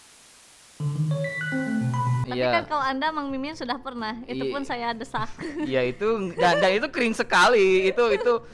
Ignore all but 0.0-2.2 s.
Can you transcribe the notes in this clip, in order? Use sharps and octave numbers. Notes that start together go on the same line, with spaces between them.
D3
D#3
C#5
B6
F#6
C4
A3
B2
B5
B2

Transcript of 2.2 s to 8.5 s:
Tapi Iya. kan kalau Anda Mang Mimin sudah pernah, itu Iya. pun saya desak. ya itu dan, dan itu kering sekali itu itu